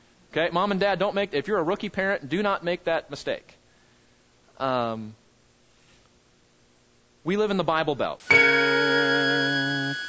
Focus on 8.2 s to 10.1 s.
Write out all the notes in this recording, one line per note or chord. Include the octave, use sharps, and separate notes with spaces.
C#3 A#4 F#6 G#6 C#7